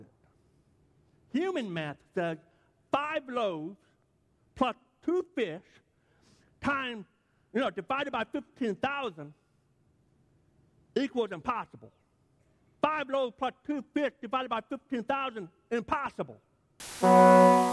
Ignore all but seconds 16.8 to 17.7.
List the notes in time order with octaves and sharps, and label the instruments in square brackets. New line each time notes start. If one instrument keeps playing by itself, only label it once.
[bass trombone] F#3 [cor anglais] B3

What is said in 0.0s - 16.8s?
it. Human math says five loaves plus two fish times, you know, divided by 15,000 equals impossible. Five loaves plus two fish divided by 15,000, impossible.